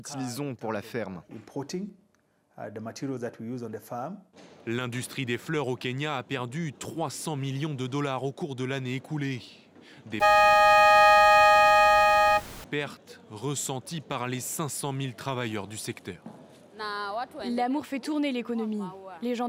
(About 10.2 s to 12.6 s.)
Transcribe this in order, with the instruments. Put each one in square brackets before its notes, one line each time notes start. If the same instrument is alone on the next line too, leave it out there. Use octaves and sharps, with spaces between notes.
[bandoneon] D#5 G#5